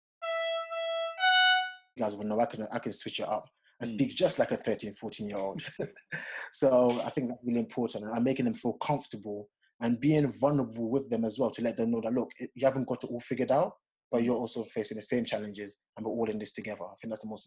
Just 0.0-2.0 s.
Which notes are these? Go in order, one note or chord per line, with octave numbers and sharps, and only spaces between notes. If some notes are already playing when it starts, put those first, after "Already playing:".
E5
E5
F#5